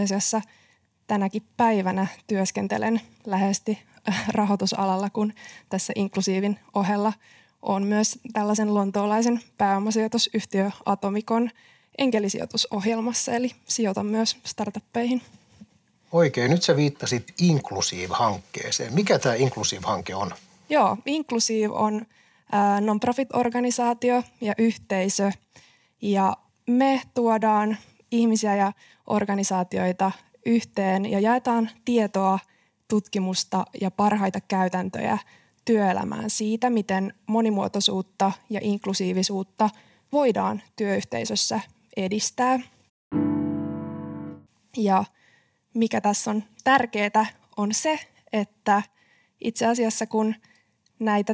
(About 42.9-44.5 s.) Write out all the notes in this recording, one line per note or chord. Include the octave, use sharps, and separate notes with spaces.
G2 D3 E3 A3